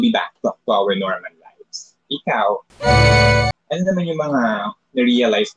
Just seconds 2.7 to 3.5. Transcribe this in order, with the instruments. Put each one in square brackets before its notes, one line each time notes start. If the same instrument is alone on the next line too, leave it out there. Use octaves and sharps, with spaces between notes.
[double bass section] C#2 A2 A3 [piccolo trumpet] B4 [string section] D5 F#5 C#7